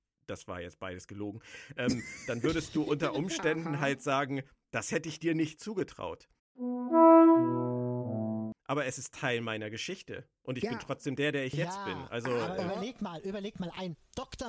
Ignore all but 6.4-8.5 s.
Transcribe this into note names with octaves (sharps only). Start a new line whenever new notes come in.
B3
E4
B2
A2